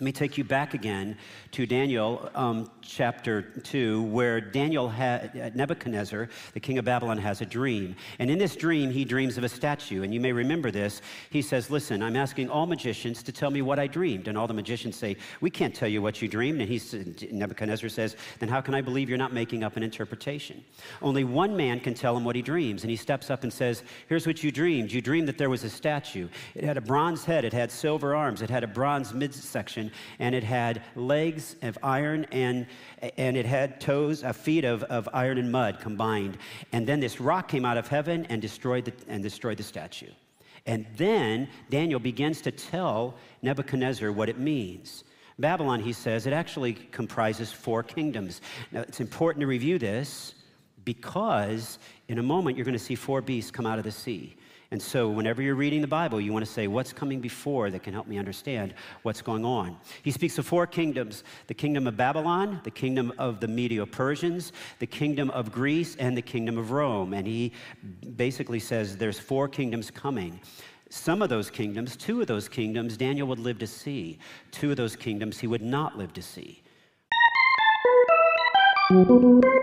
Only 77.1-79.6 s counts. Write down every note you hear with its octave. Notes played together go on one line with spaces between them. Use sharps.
A#5
C6
A5
B4
E5
B5
G5
D6
F#3
B3
B3
C5